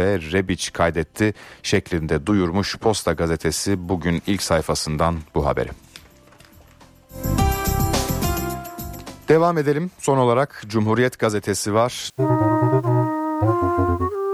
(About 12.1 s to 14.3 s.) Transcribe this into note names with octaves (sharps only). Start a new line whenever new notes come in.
C3 D#4
B2
A2
A#2
B2
C3
B2 D#4 F4
G#2
A2 F4
F#2
F#2
F2
F2 F#4
G#4
G4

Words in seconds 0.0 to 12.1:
ve Rebic kaydetti şeklinde duyurmuş Posta Gazetesi bugün ilk sayfasından bu haberi. Devam edelim. Son olarak Cumhuriyet Gazetesi var.